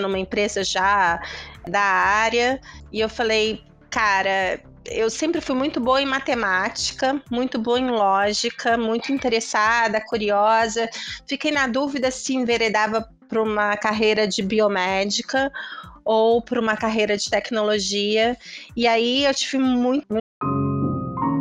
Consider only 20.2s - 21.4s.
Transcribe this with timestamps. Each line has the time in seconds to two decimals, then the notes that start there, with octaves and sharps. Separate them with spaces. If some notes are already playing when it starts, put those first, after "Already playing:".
20.41 F#2 C#3 G#3 C#4 C6 D#6
20.82 C2 A#2 F3 C4
21.17 C6
21.22 D#3 A#3 C#4 A#5 C#6